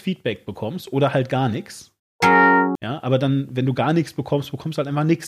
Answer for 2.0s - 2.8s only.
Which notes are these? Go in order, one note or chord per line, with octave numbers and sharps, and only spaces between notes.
F#3 C#4 G#4 A#4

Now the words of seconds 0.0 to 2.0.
Feedback bekommst oder halt gar nichts.